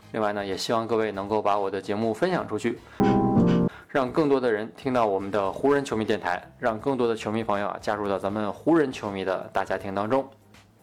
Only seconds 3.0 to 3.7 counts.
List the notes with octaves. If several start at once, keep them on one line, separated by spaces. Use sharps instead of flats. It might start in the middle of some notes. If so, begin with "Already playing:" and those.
Already playing: C2 B2 G#3 C4 E4
C3 F3 A#3 D4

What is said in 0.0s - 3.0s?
另外呢，也希望各位能够把我的节目分享出去，